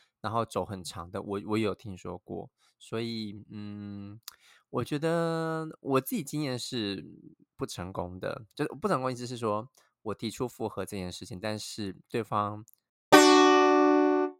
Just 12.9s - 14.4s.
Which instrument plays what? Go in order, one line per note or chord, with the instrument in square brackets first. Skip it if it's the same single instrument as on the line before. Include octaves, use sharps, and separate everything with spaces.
[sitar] D4 F#4